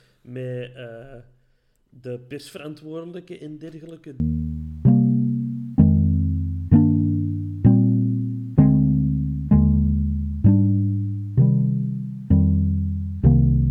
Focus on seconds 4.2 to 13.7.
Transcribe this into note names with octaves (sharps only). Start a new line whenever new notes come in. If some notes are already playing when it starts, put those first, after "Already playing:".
Already playing: D#2 D#3 A#3
C3 G3 A#3
F2 D#3 G#3 C4
G2 D#3 A#3 D4
A#2 G3 C4
D2 D3 G#3 C4
D#2 D3 G#3
G#2 G3 D4
C3 D#3 G3
F2 D#3 G3
C2 C3 D#3 A#3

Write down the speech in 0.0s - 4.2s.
met de persverantwoordelijke en dergelijke.